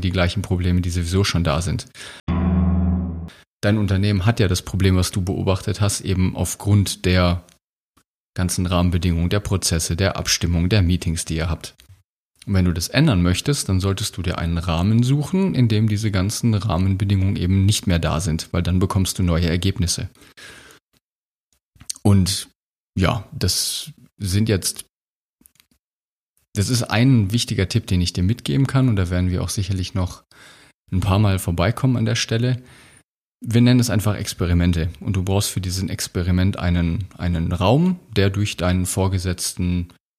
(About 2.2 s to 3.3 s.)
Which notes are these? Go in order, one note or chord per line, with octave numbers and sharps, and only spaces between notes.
E2 F#3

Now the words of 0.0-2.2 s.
die gleichen Probleme, die sowieso schon da sind.